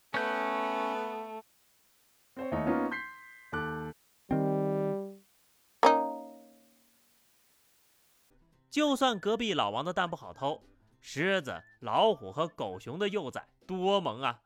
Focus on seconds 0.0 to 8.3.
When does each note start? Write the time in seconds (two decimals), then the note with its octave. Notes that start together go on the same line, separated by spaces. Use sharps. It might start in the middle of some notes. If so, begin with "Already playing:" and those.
0.14 A3 B3 C#4 G6
2.37 C4 C5 C#5
2.52 D#2 A3 D#4 C#5
2.66 A#3 B3 C#4 D#4 F4
2.91 C6 G6 B6 C7
3.52 D#2 A4 D6 F#6
4.31 D#3 G3 C4
5.83 A#3 C#4 D#4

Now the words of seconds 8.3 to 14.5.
就算隔壁老王的蛋不好偷，狮子、老虎和狗熊的幼崽多萌啊！